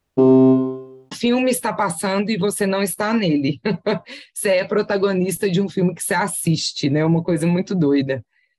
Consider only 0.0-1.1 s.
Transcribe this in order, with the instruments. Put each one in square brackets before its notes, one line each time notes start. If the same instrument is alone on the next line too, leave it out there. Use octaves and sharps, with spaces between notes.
[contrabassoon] C3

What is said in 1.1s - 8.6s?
filme está passando e você não está nele. você é protagonista de um filme que você assiste, né? Uma coisa muito doida.